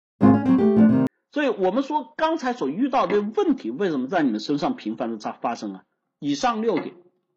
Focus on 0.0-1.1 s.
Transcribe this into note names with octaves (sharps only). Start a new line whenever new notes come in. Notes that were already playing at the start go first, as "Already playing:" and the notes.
D#2 G#2 C#3 G#3 C4 F4
C#4
F#3 C4
A3 A#3 G4
F3 C4 D4
C3 D#3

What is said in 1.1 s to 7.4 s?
所以我们说刚才所遇到的问题，为什么在你们身上频繁的在发生啊？以上六点，